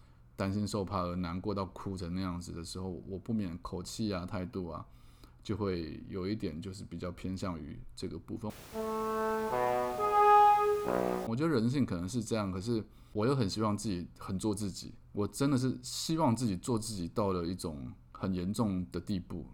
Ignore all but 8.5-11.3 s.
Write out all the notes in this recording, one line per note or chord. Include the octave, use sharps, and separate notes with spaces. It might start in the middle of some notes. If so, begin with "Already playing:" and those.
A3
B2
G#4
B1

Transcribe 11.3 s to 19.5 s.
我觉得人性可能是这样，可是我又很希望自己很做自己。我真的是希望自己做自己到了一种很严重的地步。